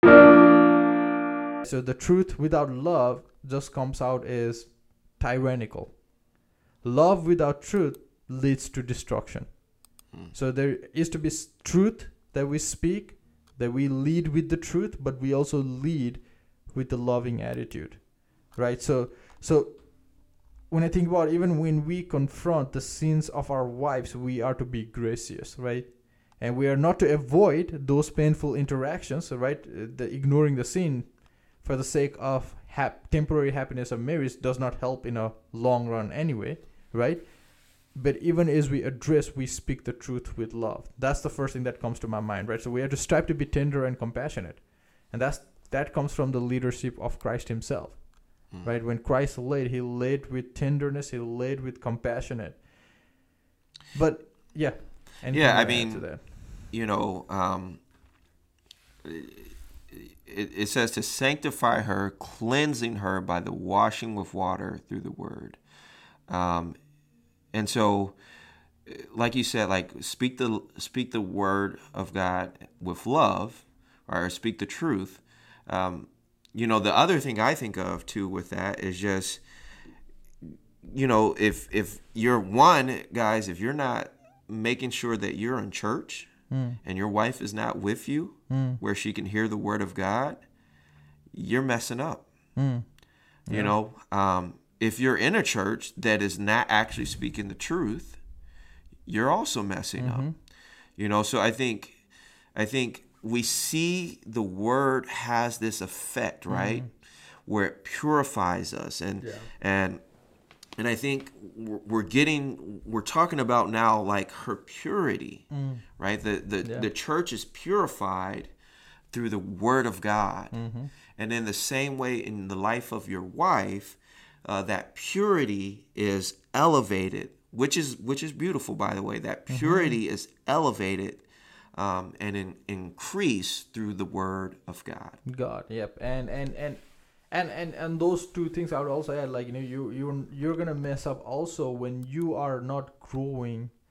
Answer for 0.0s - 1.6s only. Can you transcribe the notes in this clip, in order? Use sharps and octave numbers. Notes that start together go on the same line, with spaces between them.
F3 A#3 D4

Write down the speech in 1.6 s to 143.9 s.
So the truth without love just comes out as tyrannical. Love without truth leads to destruction. Mm. So there is to be truth that we speak, that we lead with the truth, but we also lead with the loving attitude right? So so when i think about even when we confront the sins of our wives we are to be gracious right? And we are not to avoid those painful interactions right? The ignoring the sin for the sake of hap- temporary happiness of marriage does not help in a long run anyway right but even as we address we speak the truth with love. That's the first thing that comes to my mind right? So we have to strive to be tender and compassionate. And that's that comes from the leadership of christ himself Mm. right? When christ led he led with tenderness he led with compassionate. But yeah Yeah, I mean, you know, um, it, it says to sanctify her, cleansing her by the washing with water through the word. Um, and so, like you said, like speak the speak the word of God with love, or speak the truth. Um, you know, the other thing I think of too with that is just, you know, if if you're one guys, if you're not making sure that you're in church and your wife is not with you where she can hear the word of God, you're messing up. You know, um, if you're in a church that is not actually speaking the truth, you're also messing up. Mm-hmm. You know, so I think I think we see the word has this effect, mm-hmm. right? Where it purifies us and and and I think we're getting we're talking about now like her purity, mm. right? The the Yeah. the church is purified through the word of God, mm-hmm. and in the same way in the life of your wife, uh, that purity is elevated, which is which is beautiful, by the way. That purity is elevated um, and in, increased through the word of God. God, yep, and and and and and and those two things I would also add, like you know, you you you're gonna mess up also when you are not growing,